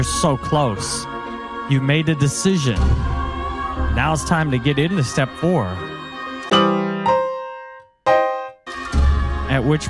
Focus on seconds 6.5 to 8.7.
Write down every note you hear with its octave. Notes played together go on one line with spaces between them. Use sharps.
E3 G3 C5 D6 D#6 F#7
C5 A#5
C5 D#5 G5